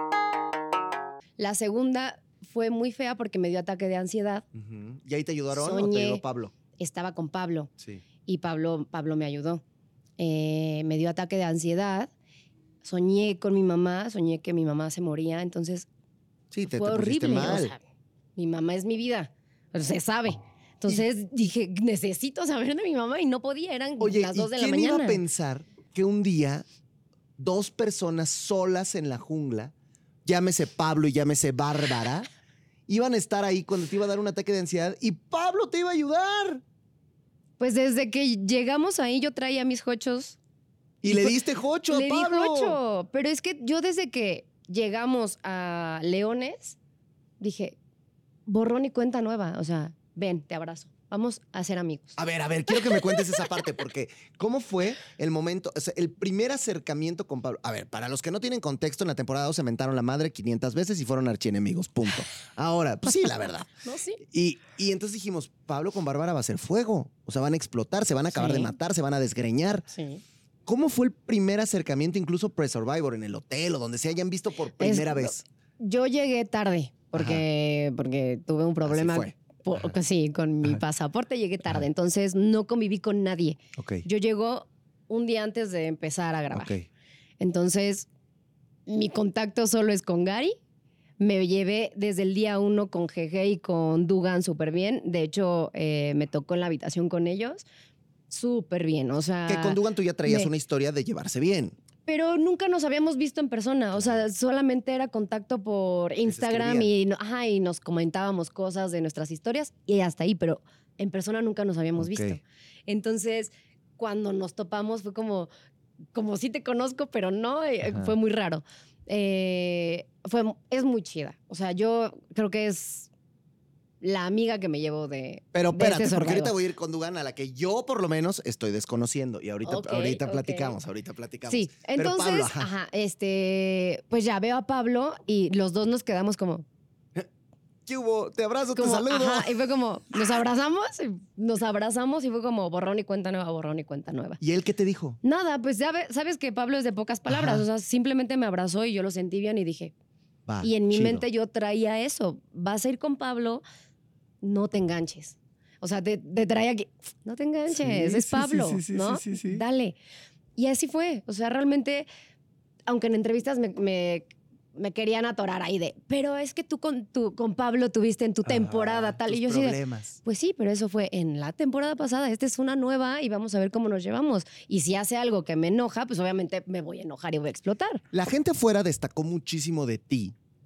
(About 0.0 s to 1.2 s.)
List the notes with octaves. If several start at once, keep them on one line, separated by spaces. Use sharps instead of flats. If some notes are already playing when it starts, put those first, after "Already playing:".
Already playing: D#3
G#4
D#3
D#3
F#3
C#3